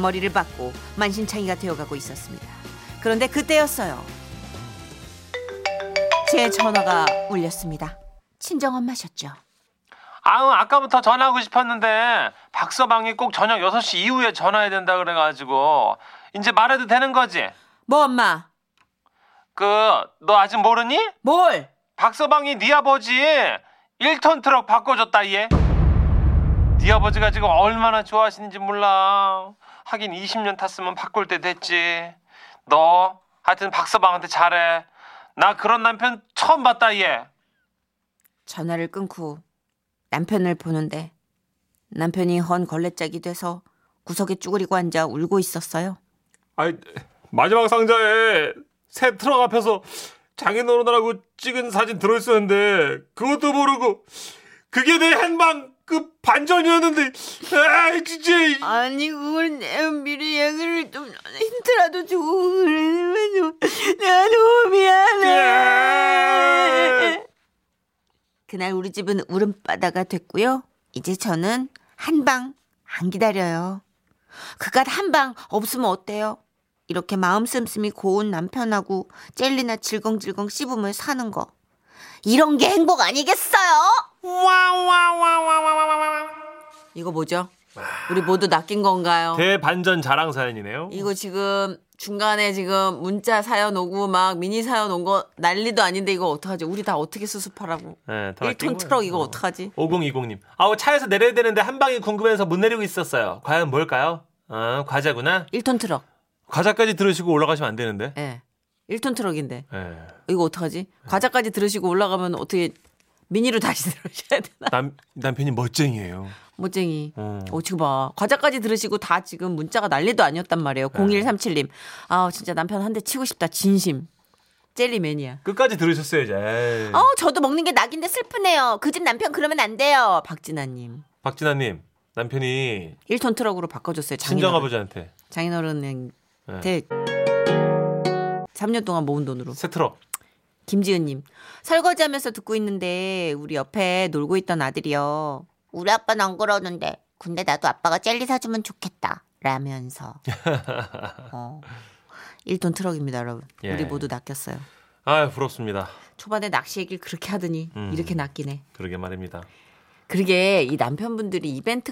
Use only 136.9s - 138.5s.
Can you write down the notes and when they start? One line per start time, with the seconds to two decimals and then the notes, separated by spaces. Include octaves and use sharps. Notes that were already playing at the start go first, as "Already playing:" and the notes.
Already playing: C#3 F#3 A#3 G#4 A#4
137.07 C#5
137.26 A#4
137.46 D#3 F#3 A#3 G#4
138.05 F#4